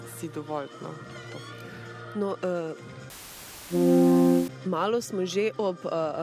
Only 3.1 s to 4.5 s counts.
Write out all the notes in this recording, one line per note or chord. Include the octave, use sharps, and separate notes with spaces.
F3 C4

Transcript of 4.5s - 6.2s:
Malo smo že ob uh,